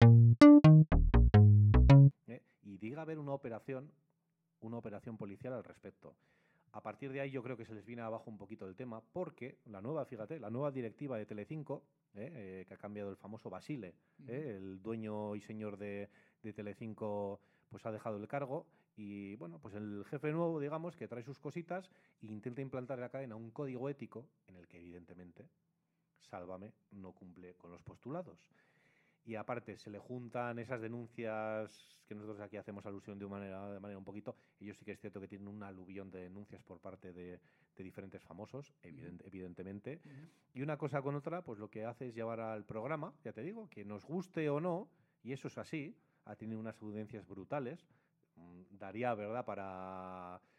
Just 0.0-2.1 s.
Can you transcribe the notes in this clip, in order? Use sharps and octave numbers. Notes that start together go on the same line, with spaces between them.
A#2
D4
D#3
D#1
A#1
G#2
B1
C#3